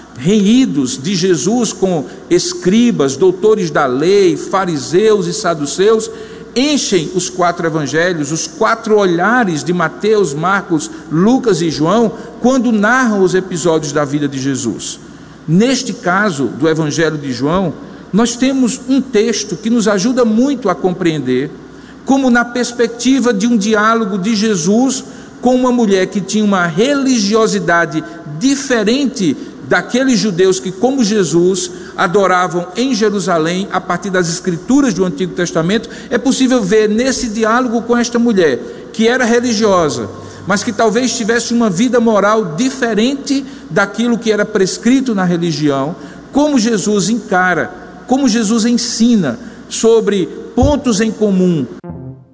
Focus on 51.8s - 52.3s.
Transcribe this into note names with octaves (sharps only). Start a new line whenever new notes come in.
F3
E2
C3